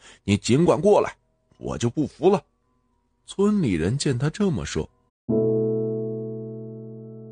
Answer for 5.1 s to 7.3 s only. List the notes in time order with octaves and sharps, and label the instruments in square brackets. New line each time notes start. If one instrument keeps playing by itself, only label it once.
[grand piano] B2 A3 E4 A4